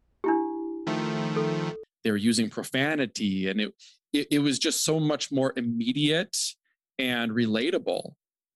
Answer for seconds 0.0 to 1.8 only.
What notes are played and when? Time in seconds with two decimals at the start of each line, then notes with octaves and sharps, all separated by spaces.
0.24 D4 E4 G4
0.87 D#3 F3 A3
1.36 A4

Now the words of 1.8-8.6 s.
they were using profanity, and it, it, it was just so much more immediate and relatable.